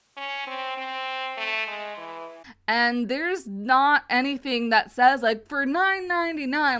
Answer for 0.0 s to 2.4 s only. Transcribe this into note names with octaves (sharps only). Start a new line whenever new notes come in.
C#4
C4
C4
A3
G#3
E3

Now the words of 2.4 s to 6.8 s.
And there's not anything that says like for $9.99.